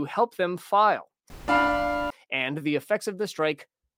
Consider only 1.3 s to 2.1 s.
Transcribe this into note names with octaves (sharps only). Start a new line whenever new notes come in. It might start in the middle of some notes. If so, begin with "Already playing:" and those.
D4 F5 B5